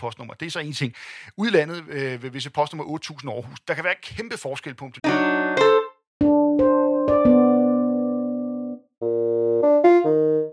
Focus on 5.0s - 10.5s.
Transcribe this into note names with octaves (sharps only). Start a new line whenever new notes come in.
F#3 D4 D#4
A4 C5
D4
C5
D5
B3
A#2
D4
F4
D#3